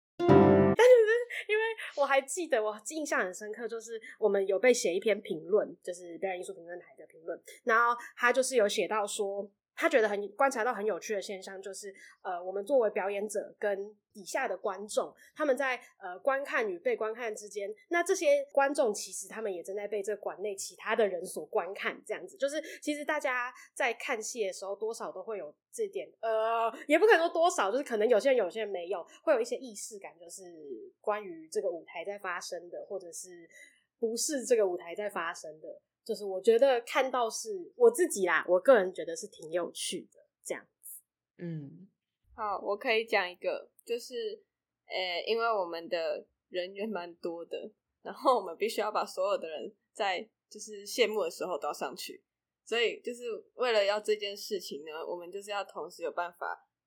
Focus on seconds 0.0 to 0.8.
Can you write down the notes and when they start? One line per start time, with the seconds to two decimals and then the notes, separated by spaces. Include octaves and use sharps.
0.20 F4
0.28 G2 D3 G3 C4 E4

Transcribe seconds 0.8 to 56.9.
但是因为我还记得，我印象很深刻，就是我们有被写一篇评论，就是表演艺术评论台的评论，然后他就是有写到说。他觉得很观察到很有趣的现象，就是呃，我们作为表演者跟底下的观众，他们在呃观看与被观看之间，那这些观众其实他们也正在被这馆内其他的人所观看，这样子，就是其实大家在看戏的时候，多少都会有这点，呃，也不可能说多少，就是可能有些人有些人没有，会有一些意识感，就是关于这个舞台在发生的，或者是不是这个舞台在发生的。就是我觉得看到是我自己啦，我个人觉得是挺有趣的这样子。嗯，好，我可以讲一个，就是呃、欸，因为我们的人员蛮多的，然后我们必须要把所有的人在就是谢幕的时候都要上去，所以就是为了要这件事情呢，我们就是要同时有办法